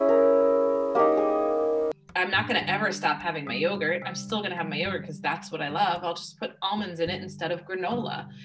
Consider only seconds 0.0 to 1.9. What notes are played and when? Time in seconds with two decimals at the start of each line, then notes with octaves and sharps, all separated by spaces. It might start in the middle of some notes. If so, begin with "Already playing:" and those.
Already playing: C#4 E4 G#4
0.09 A#4
0.95 A#3 D#4 G4
1.17 G#4